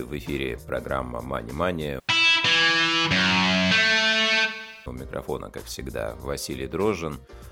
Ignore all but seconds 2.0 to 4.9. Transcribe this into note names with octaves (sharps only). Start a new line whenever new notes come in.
E4
E3
F#2
A3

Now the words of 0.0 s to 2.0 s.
В эфире программа «Мани-мания».